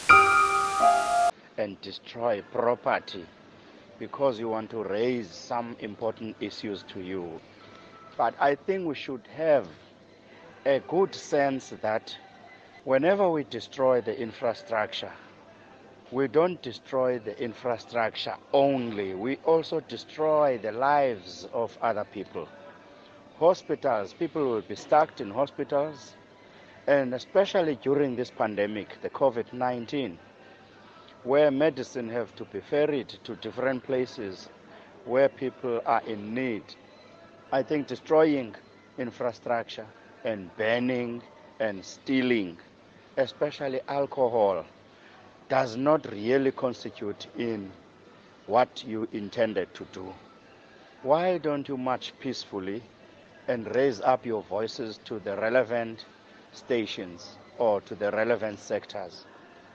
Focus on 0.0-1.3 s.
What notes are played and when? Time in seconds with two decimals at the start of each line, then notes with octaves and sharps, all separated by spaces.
0.09 G4 D6 D#6 F6 D7
0.80 E5 F5 G#5